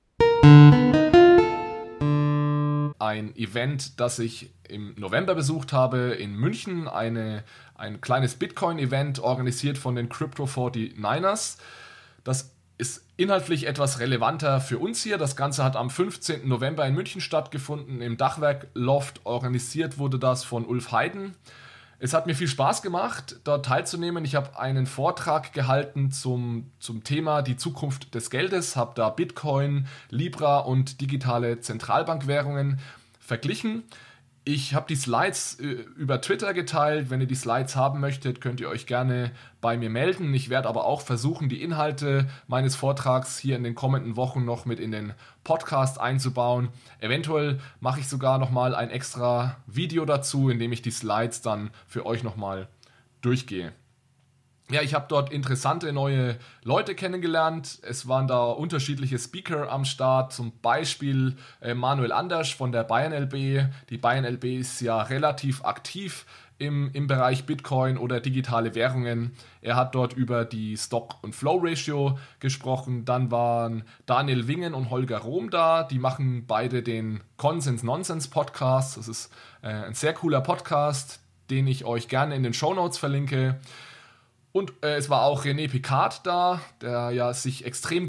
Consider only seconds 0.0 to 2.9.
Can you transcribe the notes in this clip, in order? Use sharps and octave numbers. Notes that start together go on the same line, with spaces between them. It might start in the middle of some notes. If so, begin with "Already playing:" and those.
A#4
D3
B3
D#4
F4
A4
D3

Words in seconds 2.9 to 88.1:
ein Event, das ich im November besucht habe in München. Eine, ein kleines Bitcoin-Event organisiert von den Crypto 49ers. Das ist inhaltlich etwas relevanter für uns hier. Das Ganze hat am 15. November in München stattgefunden, im Dachwerk Loft. Organisiert wurde das von Ulf Heiden. Es hat mir viel Spaß gemacht, dort teilzunehmen. Ich habe einen Vortrag gehalten zum, zum Thema die Zukunft des Geldes, habe da Bitcoin, Libra und digitale Zentralbankwährungen verglichen. Ich habe die Slides äh, über Twitter geteilt. Wenn ihr die Slides haben möchtet, könnt ihr euch gerne bei mir melden. Ich werde aber auch versuchen, die Inhalte meines Vortrags hier in den kommenden Wochen noch mit in den Podcast einzubauen. Eventuell mache ich sogar noch mal ein extra Video dazu, in dem ich die Slides dann für euch noch mal durchgehe ja, ich habe dort interessante neue Leute kennengelernt. Es waren da unterschiedliche Speaker am Start, zum Beispiel äh, Manuel Anders von der Bayern LB. Die Bayern LB ist ja relativ aktiv im, im Bereich Bitcoin oder digitale Währungen. Er hat dort über die Stock- und Flow-Ratio gesprochen. Dann waren Daniel Wingen und Holger Rohm da. Die machen beide den Consens Nonsense Podcast. Das ist äh, ein sehr cooler Podcast den ich euch gerne in den Show Notes verlinke. Und äh, es war auch René Picard da, der ja sich extrem